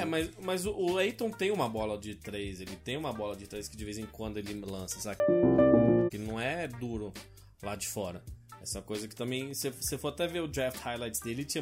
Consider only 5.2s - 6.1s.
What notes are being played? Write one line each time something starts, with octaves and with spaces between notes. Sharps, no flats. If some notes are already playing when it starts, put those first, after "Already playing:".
Already playing: D5
F3
C2
C2 D5
A#2
F3